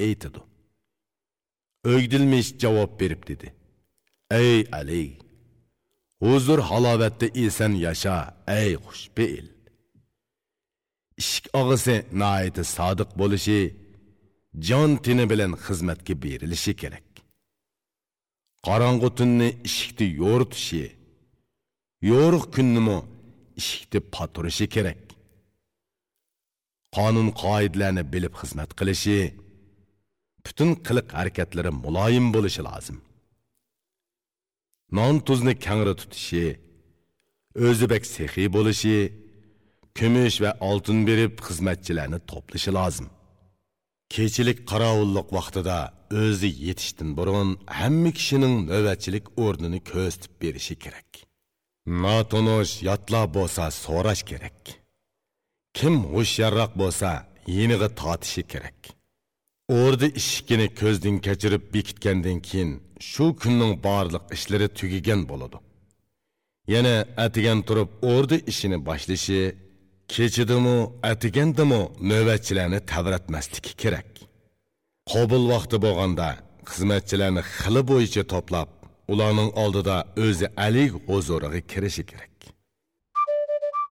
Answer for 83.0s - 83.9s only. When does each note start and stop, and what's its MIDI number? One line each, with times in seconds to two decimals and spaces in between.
83.16 83.23 86
83.27 83.46 74
83.48 83.57 74
83.62 83.69 74
83.73 83.84 86